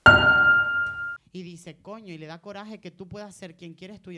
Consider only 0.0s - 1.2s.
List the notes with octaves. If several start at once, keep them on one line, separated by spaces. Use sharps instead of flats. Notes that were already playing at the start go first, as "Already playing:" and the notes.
F6